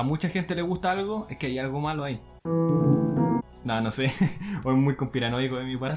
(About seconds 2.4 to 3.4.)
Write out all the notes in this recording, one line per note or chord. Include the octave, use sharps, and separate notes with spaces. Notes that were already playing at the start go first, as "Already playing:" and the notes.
E3
D3
A2 C#3
D3
E3 A#3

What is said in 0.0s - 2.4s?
mucha gente le gusta algo, es que hay algo malo ahí.